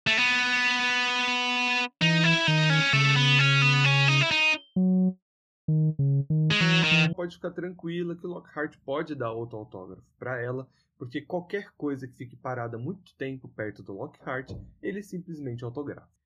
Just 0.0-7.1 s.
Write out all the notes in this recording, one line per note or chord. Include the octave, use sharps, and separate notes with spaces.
A3
B3
E3 D#4
E4
D#3 D#4
C#4
C#3 A3
B3
C#4
B3
C#4
D#4
E4
D#4
F#3
D#3
C#3
D#3
G#3
E3 F#3
D#3
E3